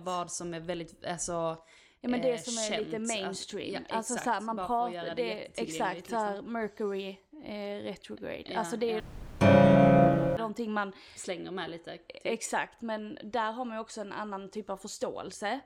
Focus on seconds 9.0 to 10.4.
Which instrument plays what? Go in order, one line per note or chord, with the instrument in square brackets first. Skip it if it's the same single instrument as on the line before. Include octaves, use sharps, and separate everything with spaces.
[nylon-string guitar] C#3 E3 F3 G3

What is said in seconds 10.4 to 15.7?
någonting man, Slänger med lite. typ. exakt, men där har man ju också en annan typ av förståelse.